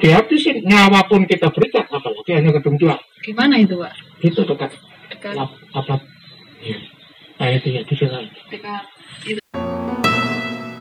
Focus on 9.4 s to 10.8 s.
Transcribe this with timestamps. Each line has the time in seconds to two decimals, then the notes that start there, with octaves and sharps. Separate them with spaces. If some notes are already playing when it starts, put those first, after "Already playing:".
9.54 F2 A#3 C#5
9.88 B3
10.04 B2 E5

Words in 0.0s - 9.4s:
dihabisin nyawa pun kita berikan apalagi hanya gedung dua Gimana itu Pak? itu dekat Dekat, ya. nah itu ya di sana. dekat itu